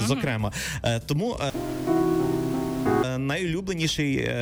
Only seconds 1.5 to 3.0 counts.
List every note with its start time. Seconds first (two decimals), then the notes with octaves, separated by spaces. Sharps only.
1.54 C3 D#4 F4
1.87 E3 E4 F#4
2.19 C3
2.53 C3
2.86 A2 F#4 G#4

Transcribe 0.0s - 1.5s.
зокрема. Тому